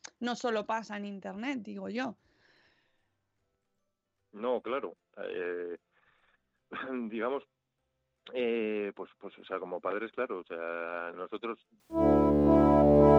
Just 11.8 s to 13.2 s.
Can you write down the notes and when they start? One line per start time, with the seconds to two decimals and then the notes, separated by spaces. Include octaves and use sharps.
11.92 D2 D3 E4
12.44 E4
12.97 E4